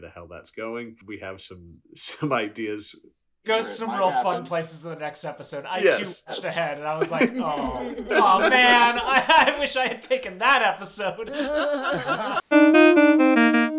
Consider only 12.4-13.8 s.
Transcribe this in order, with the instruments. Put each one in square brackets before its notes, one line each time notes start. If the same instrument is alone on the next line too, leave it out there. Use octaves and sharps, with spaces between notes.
[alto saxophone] D4 [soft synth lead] D#4
[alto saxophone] D#4 [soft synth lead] F4
[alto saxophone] D4 [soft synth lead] D#4
[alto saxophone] C4
A#3
A#3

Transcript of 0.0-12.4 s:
the hell that's going. We have some some ideas Goes Where it some real happen. fun places in the next episode. I Yes. too watched ahead and I was like, oh, oh man, I, I wish I had taken that episode.